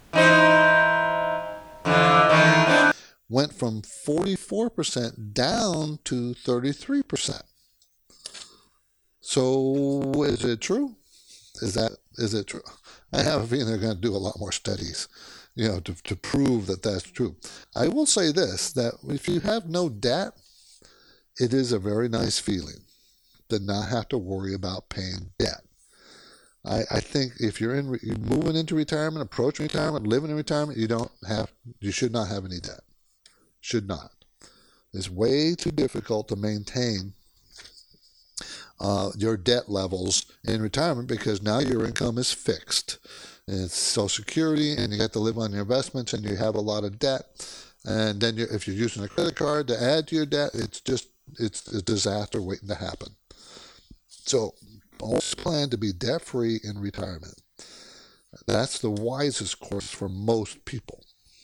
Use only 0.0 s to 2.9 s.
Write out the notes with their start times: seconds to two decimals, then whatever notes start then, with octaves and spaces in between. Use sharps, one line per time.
0.13 E3 D#4 C5
1.85 F2 D3 E3
2.29 D#3 E3 A3
2.67 B3 C4 D4